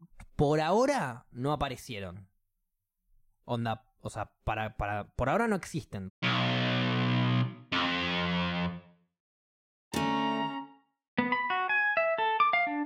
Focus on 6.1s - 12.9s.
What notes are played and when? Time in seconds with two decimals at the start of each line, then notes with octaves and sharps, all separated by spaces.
6.23 B1
7.72 F2
9.94 D3 A3 C#4 A#5
11.18 B3
11.32 B5
11.50 F#4
11.69 G#5
11.97 E5
12.18 A4
12.40 D6
12.53 F5
12.67 D4